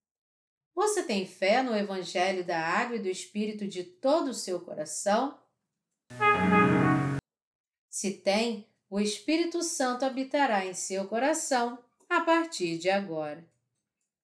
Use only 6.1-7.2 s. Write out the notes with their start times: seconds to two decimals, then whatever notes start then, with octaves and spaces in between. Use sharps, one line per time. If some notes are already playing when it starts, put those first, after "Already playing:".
Already playing: B2
6.21 G#4
6.34 F#2
6.43 G#2
6.51 B2 G#4
6.62 C#3
6.71 D#3
6.82 C#3 F#4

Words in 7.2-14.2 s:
Se tem, o Espírito Santo habitará em seu coração a partir de agora.